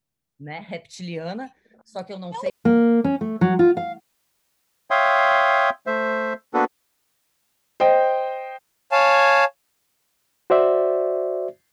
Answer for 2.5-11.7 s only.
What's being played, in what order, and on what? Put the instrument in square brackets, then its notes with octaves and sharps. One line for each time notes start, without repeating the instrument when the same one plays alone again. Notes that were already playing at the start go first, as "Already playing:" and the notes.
[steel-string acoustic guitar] A#3
C#4
A3
F#3
F4
F5
[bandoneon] C#5 E5 F5 G5 C6 D#6
A3 C5 E5
A#3 B3 D4 F#4 A4 B4
[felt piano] C5 D#5 G5
[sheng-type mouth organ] C#5 F5 G#5 A5
[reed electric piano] F#4 C5 D5 E5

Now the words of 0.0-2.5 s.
né, reptiliana, só que eu não é sei.